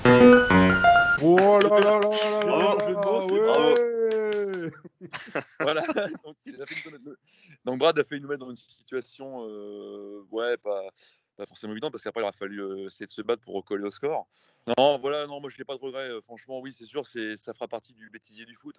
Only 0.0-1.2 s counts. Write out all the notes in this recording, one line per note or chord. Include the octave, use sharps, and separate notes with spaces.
B2
B3
F#6
F#2
F6
F5
F6